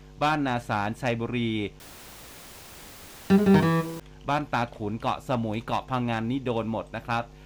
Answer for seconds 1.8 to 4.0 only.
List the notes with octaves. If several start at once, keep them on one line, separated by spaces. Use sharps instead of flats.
G3
G#3
G3
D#3
E3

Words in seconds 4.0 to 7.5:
บ้านตาขุนเกาะสมุยเกาะพังงานนี่โดนหมดนะครับ